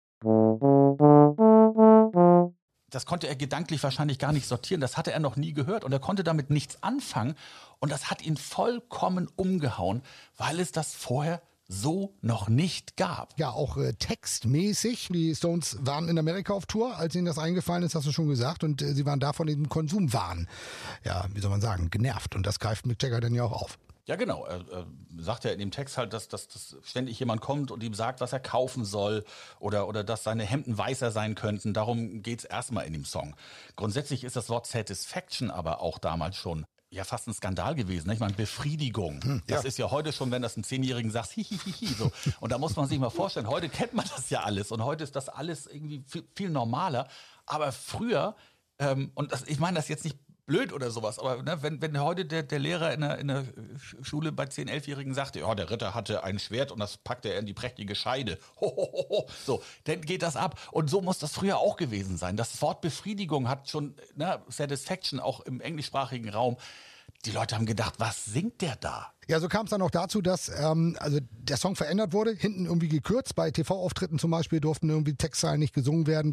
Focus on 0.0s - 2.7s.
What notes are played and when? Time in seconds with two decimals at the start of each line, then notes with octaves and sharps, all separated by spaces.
0.24 A2
0.62 C#3
1.00 D3
1.39 A3
1.77 A3
2.16 F3